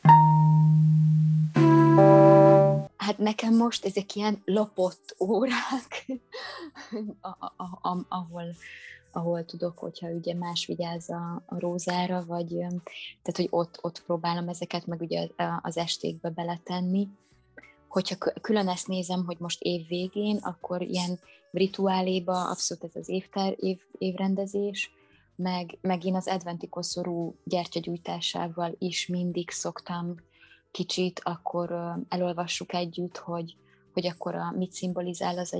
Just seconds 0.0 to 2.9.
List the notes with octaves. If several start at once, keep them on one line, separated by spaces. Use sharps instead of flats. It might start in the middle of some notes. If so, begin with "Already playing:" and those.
D#3 A#5
D2 E4
G3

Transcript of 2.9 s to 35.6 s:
hát nekem most ezek ilyen lopott órák, ahol, ahol tudok, hogyha ugye más vigyáz a, a rózára, vagy tehát, hogy ott, ott próbálom ezeket meg ugye az estékbe beletenni. Hogyha külön ezt nézem, hogy most év végén, akkor ilyen rituáléba abszolút ez az évtár, év, évrendezés, meg, meg én az adventi koszorú gyertyagyújtásával is mindig szoktam kicsit, akkor elolvassuk együtt, hogy, hogy akkor a, mit szimbolizál az a